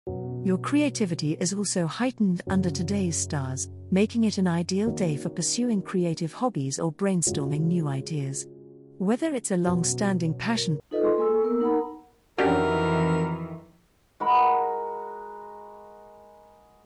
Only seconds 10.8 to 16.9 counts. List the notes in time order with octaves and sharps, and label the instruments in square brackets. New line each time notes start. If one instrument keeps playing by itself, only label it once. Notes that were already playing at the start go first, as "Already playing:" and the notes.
[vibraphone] D#4 F4 A4 B4 D#5
G#3 G#4 C6 C#6
A#3 A4 G#5 C#6 E6
A#3 B3 A#4 E6
D#4 A#4 F#5 A#5 B5
[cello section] F2 D#3 E3 [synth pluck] C#4 D4 G4 [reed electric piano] F#4 [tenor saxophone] A#4
[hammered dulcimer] G#3 F#4 A#4 B5